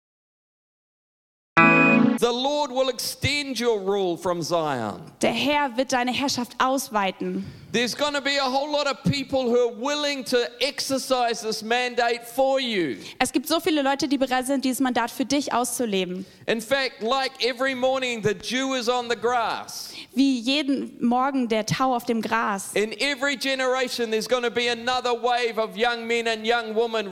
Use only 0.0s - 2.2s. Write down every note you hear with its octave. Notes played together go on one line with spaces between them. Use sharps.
E3 A3 B3 C#4 E4 D#7